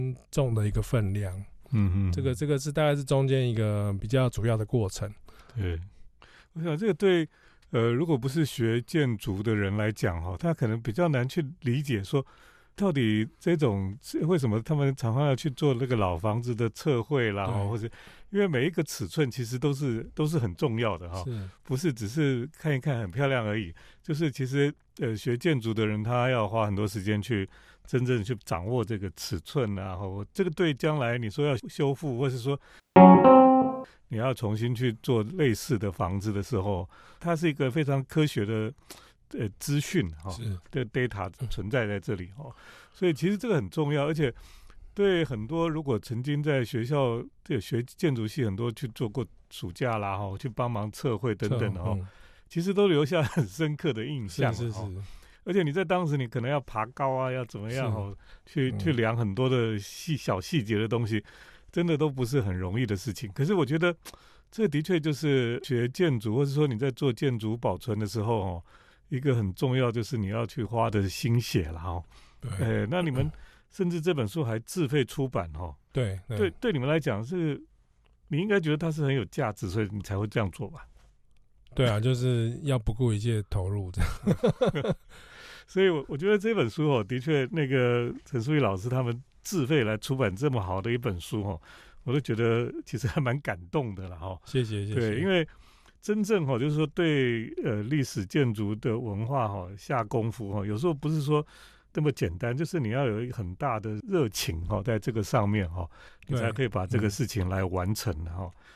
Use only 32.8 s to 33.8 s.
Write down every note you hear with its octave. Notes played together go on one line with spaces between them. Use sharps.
F#3 C#4
C4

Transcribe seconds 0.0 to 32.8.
重的一个分量。嗯嗯，这个这个是大概是中间一个比较主要的过程。对，我想这个对呃，如果不是学建筑的人来讲哈，他可能比较难去理解说。到底这种为什么他们常常要去做那个老房子的测绘啦，或者因为每一个尺寸其实都是都是很重要的哈，不是只是看一看很漂亮而已。就是其实呃学建筑的人他要花很多时间去真正去掌握这个尺寸啊，或这个对将来你说要修复，或是说